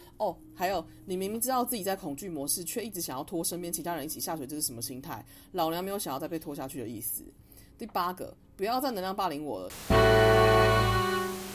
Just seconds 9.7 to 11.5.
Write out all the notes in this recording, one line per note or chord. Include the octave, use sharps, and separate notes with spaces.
A1 A2 G3 F#4